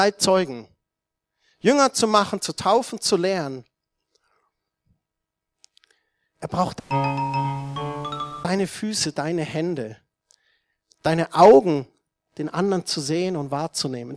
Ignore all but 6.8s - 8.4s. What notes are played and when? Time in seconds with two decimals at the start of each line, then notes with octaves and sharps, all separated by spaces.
6.91 C#3 A#5
7.04 A5
7.17 A#5
7.34 C#3 A#5
7.76 D3 C#6
8.05 D6
8.12 E6
8.20 D6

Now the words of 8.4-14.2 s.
deine Füße, deine Hände, deine Augen, den anderen zu sehen und wahrzunehmen.